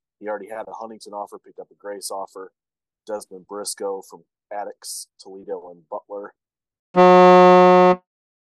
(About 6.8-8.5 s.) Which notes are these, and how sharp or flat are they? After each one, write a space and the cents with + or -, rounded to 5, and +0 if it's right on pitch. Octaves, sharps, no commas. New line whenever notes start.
F#3 -35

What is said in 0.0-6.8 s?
He already had a Huntington offer, picked up a Grace offer. Desmond Briscoe from Addicts, Toledo, and Butler.